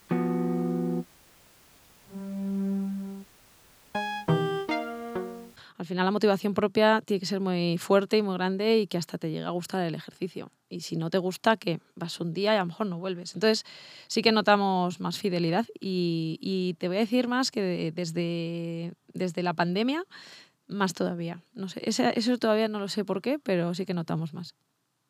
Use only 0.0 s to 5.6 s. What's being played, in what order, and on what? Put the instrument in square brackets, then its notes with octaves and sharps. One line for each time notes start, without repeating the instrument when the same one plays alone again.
[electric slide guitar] F3 B3 F#4
[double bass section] G3
[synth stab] G#3 [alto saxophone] G#5
[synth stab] B2 D#3 E3 [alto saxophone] G4
[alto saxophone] A#3 [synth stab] D#4 F5
[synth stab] F#3